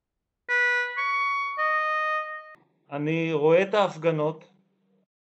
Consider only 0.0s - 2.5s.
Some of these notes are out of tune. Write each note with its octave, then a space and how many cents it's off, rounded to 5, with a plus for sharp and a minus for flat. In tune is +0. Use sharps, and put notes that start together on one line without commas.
B4 -15
C#6 +20
D#5 -10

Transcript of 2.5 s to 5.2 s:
אני רואה את ההפגנות,